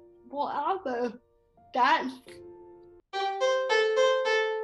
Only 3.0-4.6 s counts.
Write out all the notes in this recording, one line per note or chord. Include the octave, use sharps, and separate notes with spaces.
G4
C5
A4
C5
A4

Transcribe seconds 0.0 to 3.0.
well, Alva, that's